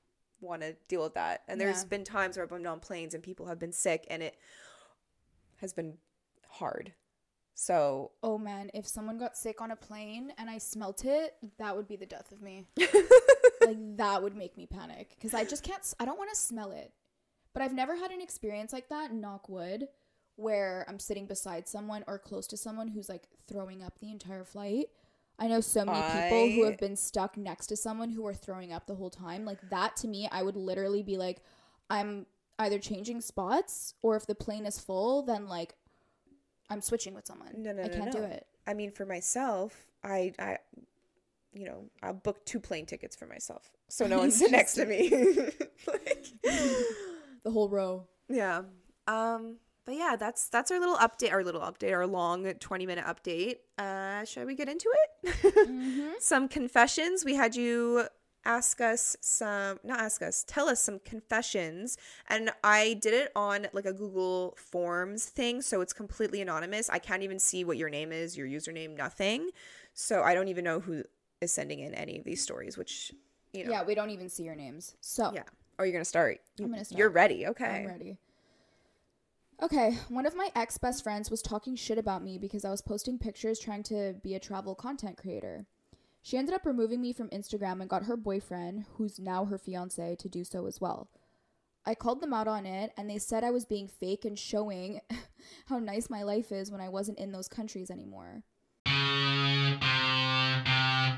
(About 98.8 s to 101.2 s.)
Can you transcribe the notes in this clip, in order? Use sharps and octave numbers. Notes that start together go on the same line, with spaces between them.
C#3
C3
C3